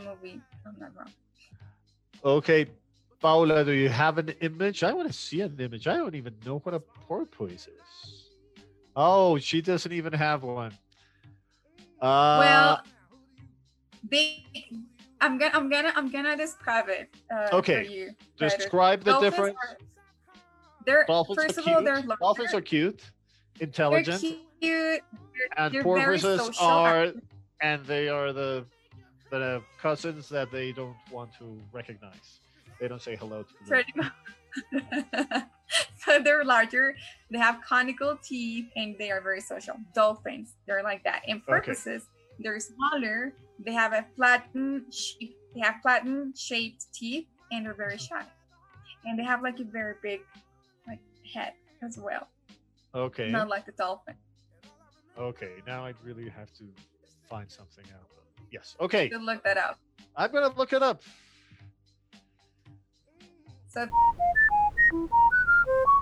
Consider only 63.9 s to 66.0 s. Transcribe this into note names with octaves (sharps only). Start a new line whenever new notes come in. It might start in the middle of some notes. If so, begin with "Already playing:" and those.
A#5
F5
A6
G#5
A#6
E4
A#5
F#6
F6
C5
C#6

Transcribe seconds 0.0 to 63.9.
movie. I'm not wrong. Okay, Paula, do you have an image? I want to see an image. I don't even know what a porpoise is. Oh, she doesn't even have one. Uh, well, they. I'm gonna. I'm gonna. I'm gonna describe it. Uh, Okay, For you better. describe the Dolphins difference. are- They're Dolphins first of cute. all they're Dolphins are cute, they're intelligent, cute. They're, and they're porpoises social. are, and they are the the cousins that they don't want to recognize. They don't say hello to. them. pretty much. so they're larger. They have conical teeth, and they are very social. Dolphins, they're like that. And porpoises, they're smaller. They have a flattened. They have flattened shaped teeth, and they're very shy. And they have like a very big, like head as well. Okay. Not like the dolphin. Okay. Now I'd really have to find something out. Yes. Okay. You look that up. I'm gonna look it up. So